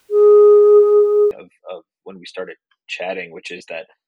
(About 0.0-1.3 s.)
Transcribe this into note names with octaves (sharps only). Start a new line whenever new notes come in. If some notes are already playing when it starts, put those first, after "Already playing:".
G#4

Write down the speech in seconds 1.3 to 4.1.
of, of when we started chatting, which is that